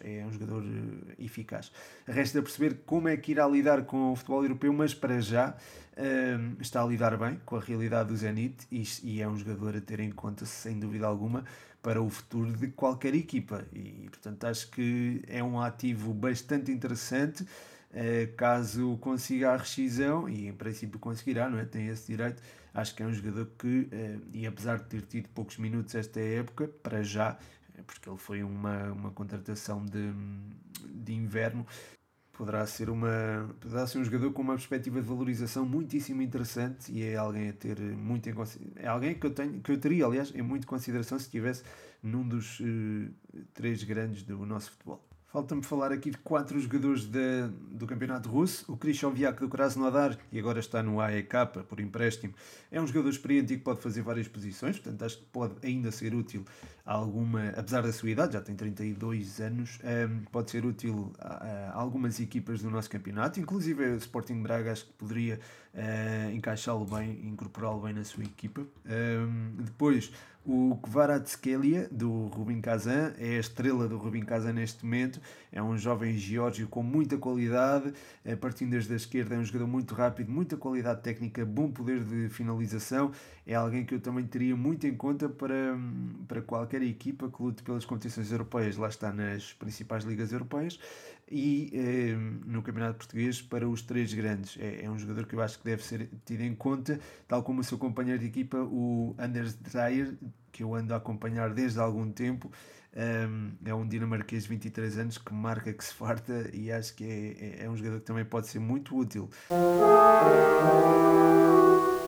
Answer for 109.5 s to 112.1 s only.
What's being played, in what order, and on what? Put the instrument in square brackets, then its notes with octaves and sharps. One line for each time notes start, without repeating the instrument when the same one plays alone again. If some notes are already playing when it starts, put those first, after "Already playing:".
Already playing: [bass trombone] F3
[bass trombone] A3 [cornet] G#4
[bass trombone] D#3 [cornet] G4
[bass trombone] E3 [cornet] G4
[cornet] G4
F#4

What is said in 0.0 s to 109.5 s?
É um jogador eh, eficaz. Resta perceber como é que irá lidar com o futebol europeu, mas para já está a lidar bem com a realidade do Zenit e, e é um jogador a ter em conta, sem dúvida alguma, para o futuro de qualquer equipa. E portanto acho que é um ativo bastante interessante. Eh, caso consiga a rescisão, e em princípio conseguirá, não é? tem esse direito, acho que é um jogador que, eh, e apesar de ter tido poucos minutos esta época, para já, eh, porque ele foi uma, uma contratação de, de inverno, poderá ser, uma, poderá ser um jogador com uma perspectiva de valorização muitíssimo interessante e é alguém a ter muito em é alguém que eu tenho que eu teria aliás em muito consideração se estivesse num dos uh, três grandes do nosso futebol. Falta-me falar aqui de quatro jogadores de, do campeonato russo. O Viak do Krasnodar, que agora está no AEK por empréstimo, é um jogador experiente e que pode fazer várias posições, portanto acho que pode ainda ser útil a alguma, apesar da sua idade, já tem 32 anos, ehm, pode ser útil a, algumas equipas do nosso campeonato, inclusive o Sporting Braga acho que poderia uh, encaixá-lo bem, incorporá-lo bem na sua equipa. Ehm, depois o Kvaratskhelia, do Rubin Kazan, é a estrela do Rubin Kazan neste momento. É um jovem geórgio com muita qualidade, eh, partindo desde a esquerda, é um jogador muito rápido, muita qualidade técnica, bom poder de finalização. É alguém que eu também teria muito em conta para, para qualquer equipa que lute pelas competições europeias. Lá está nas principais ligas europeias e eh, no Campeonato Português para os três grandes. É, é, um jogador que eu acho que deve ser tido em conta, tal como o seu companheiro de equipa, o Anders Dreyer, que eu ando a acompanhar desde algum tempo. Um, é um dinamarquês de 23 anos que marca que se farta e acho que é, é, é um jogador que também pode ser muito útil.